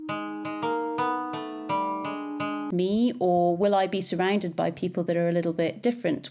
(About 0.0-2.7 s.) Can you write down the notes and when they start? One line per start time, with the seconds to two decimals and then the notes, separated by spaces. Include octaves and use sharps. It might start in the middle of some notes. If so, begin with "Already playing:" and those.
Already playing: D#4
0.09 G#3
0.45 G#3
0.62 A#3
0.98 B3
1.33 A3
1.69 G3
2.04 G#3 D4
2.40 G#3